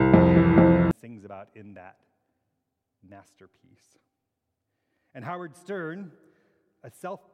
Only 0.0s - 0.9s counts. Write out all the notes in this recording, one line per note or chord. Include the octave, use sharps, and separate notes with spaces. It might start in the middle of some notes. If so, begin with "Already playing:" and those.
Already playing: C2
F2
E3
F2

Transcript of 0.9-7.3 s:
sings about in that masterpiece. And Howard Stern, a self